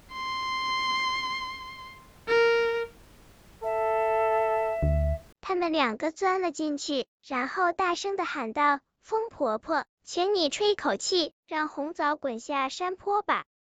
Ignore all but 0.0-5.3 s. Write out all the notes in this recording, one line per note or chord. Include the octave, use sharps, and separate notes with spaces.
C6
A#4
A4 E5
D2